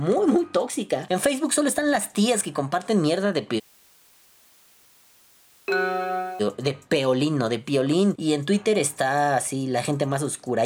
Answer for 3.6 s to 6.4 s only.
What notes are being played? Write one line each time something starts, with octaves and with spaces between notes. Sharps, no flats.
F#3 G4 F#6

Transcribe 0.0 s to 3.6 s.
Muy, muy tóxica. En Facebook solo están las tías que comparten mierda de,